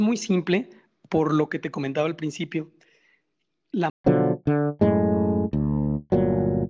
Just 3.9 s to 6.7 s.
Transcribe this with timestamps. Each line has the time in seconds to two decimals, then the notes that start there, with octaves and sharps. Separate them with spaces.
4.06 B2 D3 F3 F#3
4.47 D3
4.81 F#2 A2 G#3
5.53 D2
6.12 G1 A#2 F#3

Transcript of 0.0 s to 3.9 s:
muy simple por lo que te comentaba al principio. La